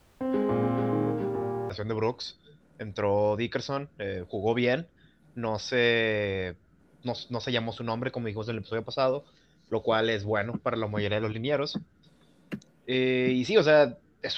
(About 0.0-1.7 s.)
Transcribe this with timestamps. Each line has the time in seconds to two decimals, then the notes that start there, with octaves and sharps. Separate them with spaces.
0.21 C4
0.34 G#3
0.49 A#2
0.63 C4
0.78 G#3
0.92 D#3
1.06 A#3
1.20 G3
1.35 A#2